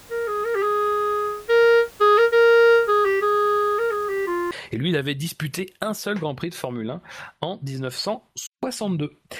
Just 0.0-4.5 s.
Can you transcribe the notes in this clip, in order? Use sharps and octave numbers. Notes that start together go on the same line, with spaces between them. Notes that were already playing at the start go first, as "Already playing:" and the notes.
A#4
G#4
A#4
G4
G#4
A#4
G#4
A#4
A#4
G#4
G4
G#4
A#4
G#4
G4
F4